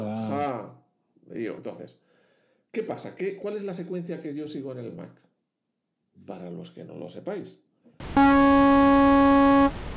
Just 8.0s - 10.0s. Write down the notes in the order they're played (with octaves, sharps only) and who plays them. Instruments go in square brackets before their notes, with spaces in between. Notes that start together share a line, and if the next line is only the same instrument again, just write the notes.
[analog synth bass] C#4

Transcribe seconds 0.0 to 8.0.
ja. Digo, entonces, ¿qué pasa? ¿Qué, ¿Cuál es la secuencia que yo sigo en el Mac? Para los que no lo sepáis.